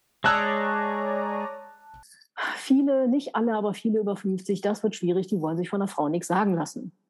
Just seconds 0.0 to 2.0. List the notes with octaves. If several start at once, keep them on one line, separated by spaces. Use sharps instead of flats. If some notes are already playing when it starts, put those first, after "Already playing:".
G#3 G#4 C#5 D5 A5 A#5 E6 F#6